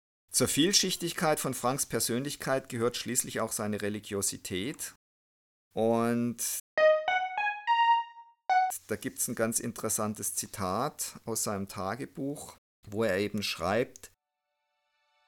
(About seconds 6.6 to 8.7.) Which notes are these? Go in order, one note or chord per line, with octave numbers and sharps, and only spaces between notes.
D#5
F#5
G#5
A#5
F#5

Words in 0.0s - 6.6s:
Zur Vielschichtigkeit von Franks Persönlichkeit gehört schließlich auch seine Religiosität. Und